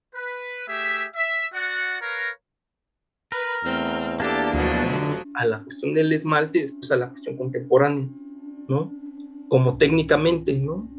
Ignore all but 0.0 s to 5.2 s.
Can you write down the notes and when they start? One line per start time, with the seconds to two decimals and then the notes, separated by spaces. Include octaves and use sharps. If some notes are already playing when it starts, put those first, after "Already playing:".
0.15 B4
0.68 A3 G4 G#4 E5
1.15 E5
1.54 F#4 D5 F#5
2.02 A#4 B4 C#5 F5 A#5
3.32 A#4 B4
3.64 E2 A3 C4 F6
4.20 A#3 D4 G4 A4 A5 D6
4.53 D2 B2 F3 F#3
4.90 F1 D3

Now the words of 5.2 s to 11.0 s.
a la cuestión del esmalte y después a la cuestión contemporánea, ¿no? como técnicamente, ¿no?